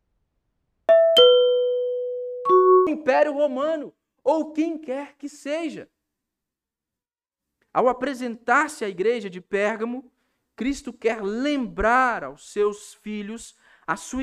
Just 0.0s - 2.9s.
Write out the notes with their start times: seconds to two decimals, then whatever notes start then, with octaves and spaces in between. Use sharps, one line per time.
0.89 E5
1.17 B4 G7
2.45 F#4 C#6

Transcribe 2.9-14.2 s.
Império Romano ou quem quer que seja. Ao apresentar-se à igreja de Pérgamo, Cristo quer lembrar aos seus filhos, à sua